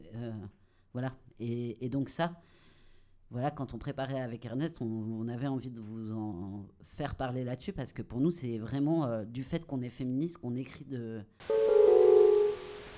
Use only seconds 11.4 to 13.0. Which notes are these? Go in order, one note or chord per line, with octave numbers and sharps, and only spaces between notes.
A4 C#5
G#4 B4
F#4 A4
G#4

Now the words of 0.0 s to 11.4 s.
Euh, voilà. Et, donc ça, voilà, quand on préparait avec Ernest, on, avait envie de vous en faire parler là-dessus parce que pour nous, c'est vraiment euh, du fait qu'on est féministe qu'on écrit de,